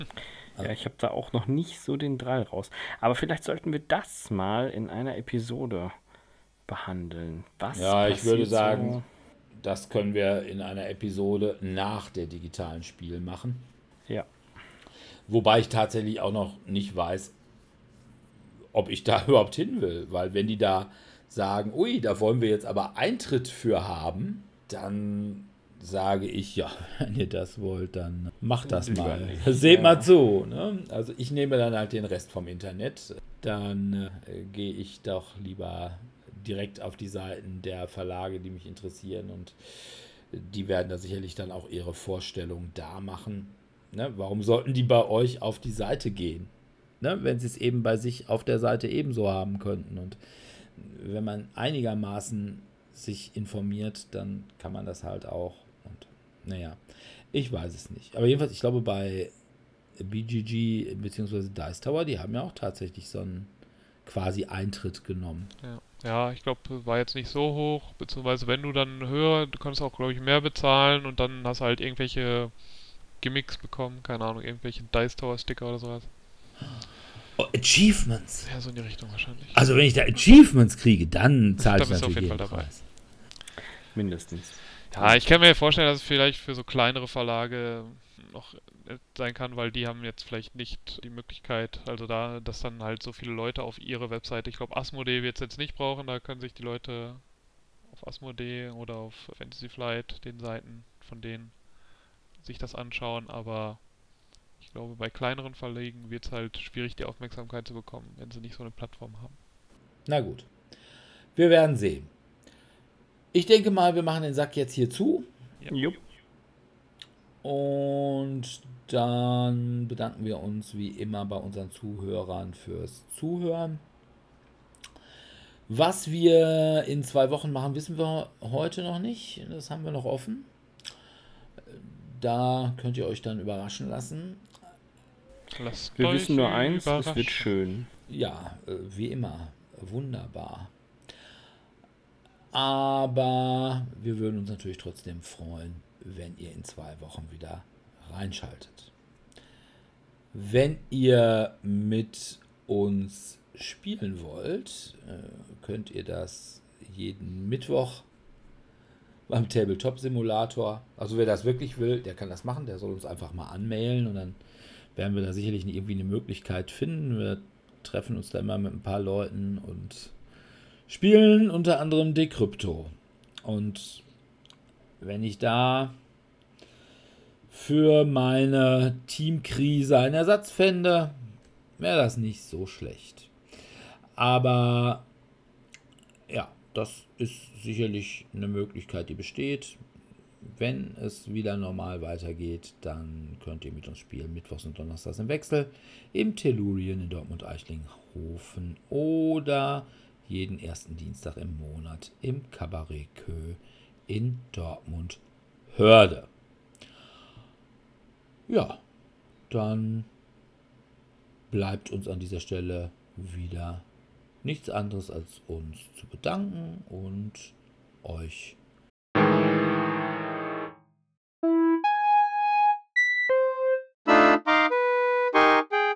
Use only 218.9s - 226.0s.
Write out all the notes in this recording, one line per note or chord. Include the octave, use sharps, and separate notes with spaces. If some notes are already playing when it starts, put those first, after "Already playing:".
A2 D#3 E3 G#3
E4
G#5
B6
C5
A3 D4 D#4 F4 B5 E6
D#4 F5 A#5 C6 D6
B4
D#4 G4 A#4 G#5 C6 C#6
G#4 G5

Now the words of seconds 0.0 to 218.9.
ja, ich habe da auch noch nicht so den Drall raus. Aber vielleicht sollten wir das mal in einer Episode behandeln. Was ja, ich würde sagen, so? das können wir in einer Episode nach der digitalen Spiel machen. Ja. Wobei ich tatsächlich auch noch nicht weiß, ob ich da überhaupt hin will. Weil wenn die da sagen, ui, da wollen wir jetzt aber Eintritt für haben, dann sage ich, ja, wenn ihr das wollt, dann macht das mal. Seht ja. mal zu. Ne? Also ich nehme dann halt den Rest vom Internet. Dann äh, gehe ich doch lieber direkt auf die Seiten der Verlage, die mich interessieren und die werden da sicherlich dann auch ihre Vorstellung da machen. Ne? Warum sollten die bei euch auf die Seite gehen? Ne? Wenn sie es eben bei sich auf der Seite ebenso haben könnten. Und wenn man einigermaßen sich informiert, dann kann man das halt auch. Und naja, ich weiß es nicht. Aber jedenfalls, ich glaube, bei BGG bzw. Dice Tower, die haben ja auch tatsächlich so einen quasi Eintritt genommen. Ja. Ja, ich glaube, war jetzt nicht so hoch, beziehungsweise wenn du dann höher, du konntest auch, glaube ich, mehr bezahlen und dann hast halt irgendwelche Gimmicks bekommen, keine Ahnung, irgendwelche Dice Tower Sticker oder sowas. Oh, Achievements. Ja, so in die Richtung wahrscheinlich. Also wenn ich da Achievements kriege, dann zahle ich natürlich auf jeden Fall dabei. Preis. Mindestens. Ja, ich kann mir vorstellen, dass es vielleicht für so kleinere Verlage noch sein kann, weil die haben jetzt vielleicht nicht die Möglichkeit, also da, dass dann halt so viele Leute auf ihre Webseite, ich glaube Asmodee wird es jetzt nicht brauchen, da können sich die Leute auf Asmodee oder auf Fantasy Flight, den Seiten von denen, sich das anschauen, aber ich glaube, bei kleineren Verlegen wird es halt schwierig, die Aufmerksamkeit zu bekommen, wenn sie nicht so eine Plattform haben. Na gut. Wir werden sehen. Ich denke mal, wir machen den Sack jetzt hier zu. Ja. Jupp. Und dann bedanken wir uns wie immer bei unseren Zuhörern fürs Zuhören. Was wir in zwei Wochen machen, wissen wir heute noch nicht. Das haben wir noch offen. Da könnt ihr euch dann überraschen lassen. Lasst wir wissen nur eins, es wird schön. Ja, äh, wie immer. Wunderbar. Aber wir würden uns natürlich trotzdem freuen, wenn ihr in zwei Wochen wieder reinschaltet. Wenn ihr mit uns spielen wollt, äh, könnt ihr das jeden Mittwoch beim Tabletop Simulator. Also wer das wirklich will, der kann das machen. Der soll uns einfach mal anmailen und dann werden wir da sicherlich irgendwie eine Möglichkeit finden. Wir treffen uns da immer mit ein paar Leuten und spielen unter anderem Decrypto. Und wenn ich da für meine Teamkrise einen Ersatz fände, wäre das nicht so schlecht. Aber das ist sicherlich eine Möglichkeit, die besteht. Wenn es wieder normal weitergeht, dann könnt ihr mit uns spielen, Mittwochs und Donnerstags im Wechsel, im Tellurien in Dortmund-Eichlinghofen oder jeden ersten Dienstag im Monat im Cabaret Kö in Dortmund Hörde. Ja, dann bleibt uns an dieser Stelle wieder nichts anderes als uns zu bedanken und euch